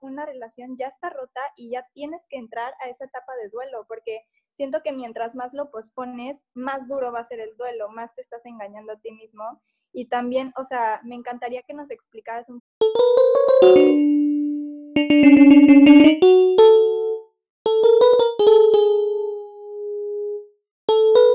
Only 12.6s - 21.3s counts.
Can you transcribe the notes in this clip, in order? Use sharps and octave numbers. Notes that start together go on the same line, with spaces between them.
A4
A#4
B4
C5
C#5
C5
F#4
D4
D4
D4
C#4
C#4
D4
C#4
D4
D4
D#4
F#4
A4
A4
A#4
B4
B4
A#4
G#4
A4
G#4
A4
B4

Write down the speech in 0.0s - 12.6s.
una relación ya está rota y ya tienes que entrar a esa etapa de duelo, porque siento que mientras más lo pospones, más duro va a ser el duelo, más te estás engañando a ti mismo. Y también, o sea, me encantaría que nos explicaras un